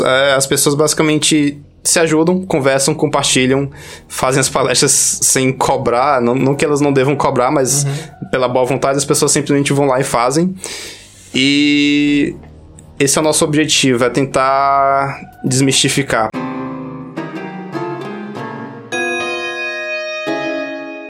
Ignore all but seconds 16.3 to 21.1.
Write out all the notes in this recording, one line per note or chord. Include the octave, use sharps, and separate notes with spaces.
D#2 C3 E3 B3 C4 D4
D#3 G3 D#4 E4 A#4 A#5
F#3 G4 G5
C#3 E4 F4 A4
G#3 G4
A#2 C#3 F#3 G3 A3 A#3
B3 F4 G#6 D#7
D#5
C#4 E4 G#4